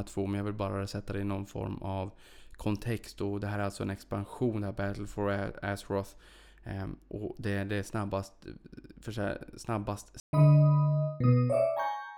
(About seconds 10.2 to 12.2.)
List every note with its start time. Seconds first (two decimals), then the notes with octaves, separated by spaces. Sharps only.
10.33 D3 D#5 B5 D#6
11.20 B2 D#6
11.50 C#5 D5 E5 D6
11.77 G#5 A#5 C#6 G6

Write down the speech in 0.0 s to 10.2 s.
två, men jag vill bara sätta det i någon form av kontext. Och det här är alltså en expansion, det här Battle for Azeroth. Ehm, och det är det snabbast, för så här, snabbast